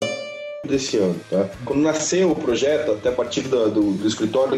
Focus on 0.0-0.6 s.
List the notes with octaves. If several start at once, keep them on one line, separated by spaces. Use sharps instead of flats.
D5